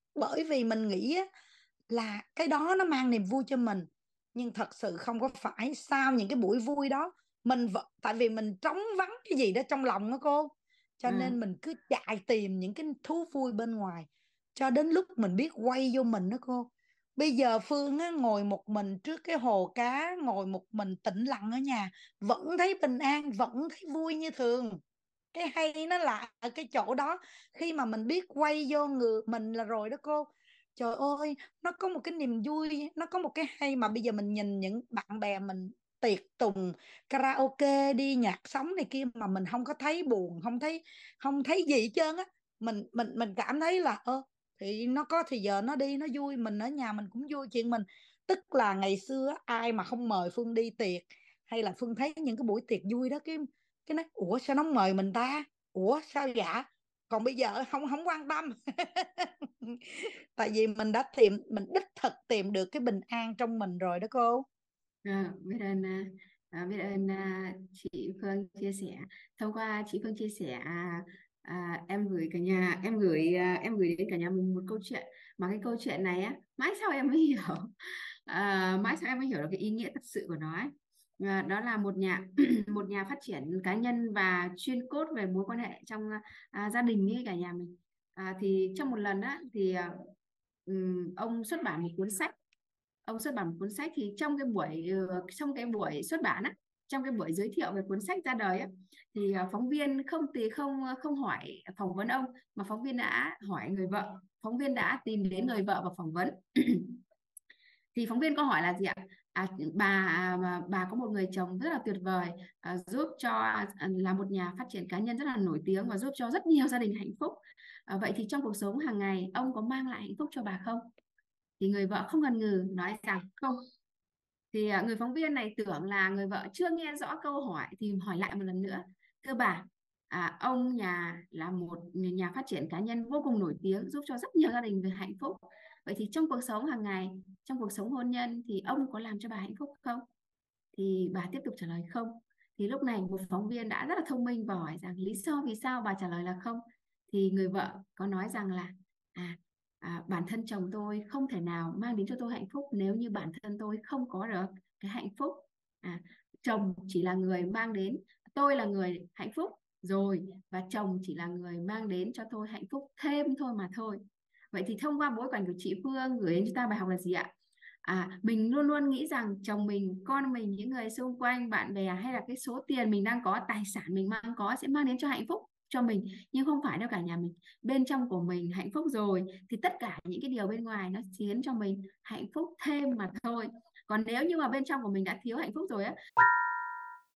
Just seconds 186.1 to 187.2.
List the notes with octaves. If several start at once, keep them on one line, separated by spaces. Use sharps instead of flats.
A#5 B5 F6 G6 A6 A#6